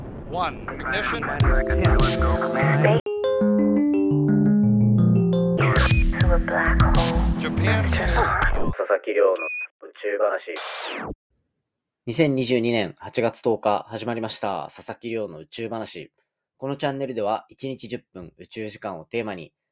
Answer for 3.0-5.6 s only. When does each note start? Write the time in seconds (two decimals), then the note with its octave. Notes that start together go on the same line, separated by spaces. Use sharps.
3.06 G#4
3.24 C5
3.41 G#3
3.59 D4
3.76 D4
3.94 G4
4.11 D3
4.29 G#3
4.46 G#3
4.63 A#2
4.81 A#2
4.98 F3
5.15 G4
5.33 C5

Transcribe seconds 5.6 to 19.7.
Japan. 佐々木亮の宇宙話。2022年8月10日始まりました佐々木亮の宇宙話。このチャンネルでは1日10分宇宙時間をテーマに